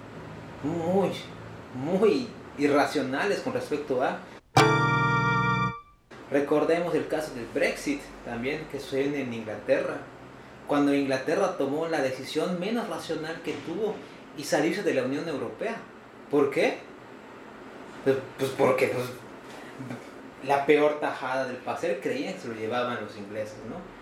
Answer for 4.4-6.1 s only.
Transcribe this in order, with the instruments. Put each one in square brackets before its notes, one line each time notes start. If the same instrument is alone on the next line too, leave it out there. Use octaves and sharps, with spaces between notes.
[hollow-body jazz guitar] B1 D3 [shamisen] A3 E4 G5 [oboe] A#4 [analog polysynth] D6